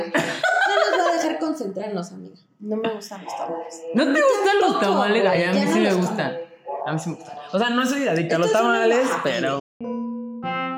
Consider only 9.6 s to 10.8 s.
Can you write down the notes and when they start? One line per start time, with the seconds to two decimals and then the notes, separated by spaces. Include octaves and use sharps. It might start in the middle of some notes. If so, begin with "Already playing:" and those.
9.81 A#3 B4
10.44 F3 C4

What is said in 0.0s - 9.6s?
No nos va a dejar concentrarnos, amiga. No me gustan los tamales. ¿No te gustan los tamales? Ay, a mí ya no sí me gustan. A mí sí me gustan. O sea, no soy adicta a los tamales, pero